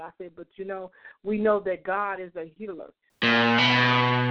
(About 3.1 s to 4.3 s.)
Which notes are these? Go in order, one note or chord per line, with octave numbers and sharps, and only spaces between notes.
A#2
B2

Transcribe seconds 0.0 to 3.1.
I said, but you know, we know that God is a healer.